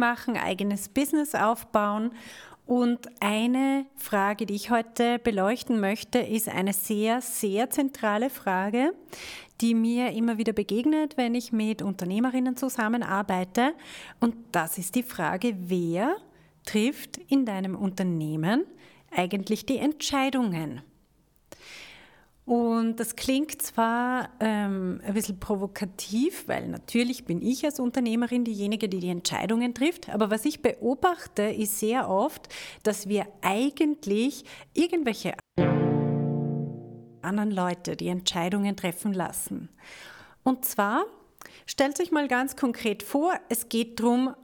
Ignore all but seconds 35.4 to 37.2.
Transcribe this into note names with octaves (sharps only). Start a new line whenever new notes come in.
A#2 D3 F3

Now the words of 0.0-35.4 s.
machen, eigenes Business aufbauen. Und eine Frage, die ich heute beleuchten möchte, ist eine sehr, sehr zentrale Frage, die mir immer wieder begegnet, wenn ich mit Unternehmerinnen zusammenarbeite. Und das ist die Frage, wer trifft in deinem Unternehmen eigentlich die Entscheidungen? Und das klingt zwar ähm, ein bisschen provokativ, weil natürlich bin ich als Unternehmerin diejenige, die die Entscheidungen trifft. Aber was ich beobachte, ist sehr oft, dass wir eigentlich irgendwelche